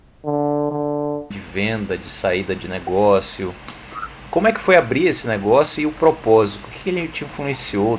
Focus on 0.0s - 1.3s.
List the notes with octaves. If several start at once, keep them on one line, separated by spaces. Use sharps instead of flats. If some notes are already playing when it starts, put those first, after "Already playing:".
D3
D3